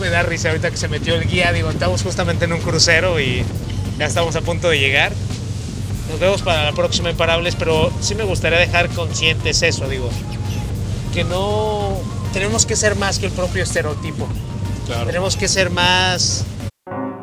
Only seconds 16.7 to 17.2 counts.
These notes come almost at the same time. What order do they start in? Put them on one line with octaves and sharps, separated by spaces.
F#3 G#2 C3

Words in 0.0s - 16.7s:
Me da risa ahorita que se metió el guía. Digo, estamos justamente en un crucero y ya estamos a punto de llegar. Nos vemos para la próxima Imparables, pero sí me gustaría dejar conscientes eso, digo. Que no. Tenemos que ser más que el propio estereotipo. Claro. Tenemos que ser más